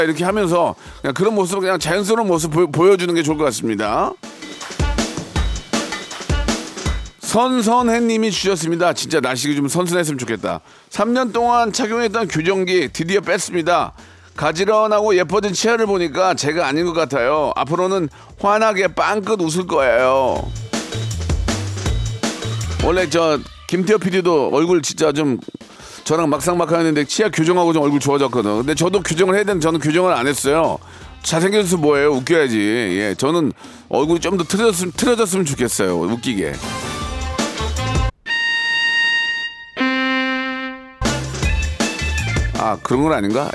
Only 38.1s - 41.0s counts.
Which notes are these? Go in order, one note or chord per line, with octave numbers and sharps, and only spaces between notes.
A#5
C4